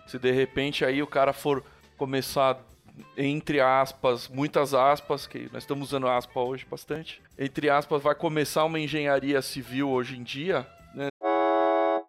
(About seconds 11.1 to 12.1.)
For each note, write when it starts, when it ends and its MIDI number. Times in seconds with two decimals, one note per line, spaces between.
11.23 11.96 64
11.23 11.96 68
11.23 11.96 73
11.23 11.96 76
11.23 11.96 78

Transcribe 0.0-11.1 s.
Se de repente aí o cara for começar entre aspas, muitas aspas, que nós estamos usando aspa hoje bastante. Entre aspas, vai começar uma engenharia civil hoje em dia, né?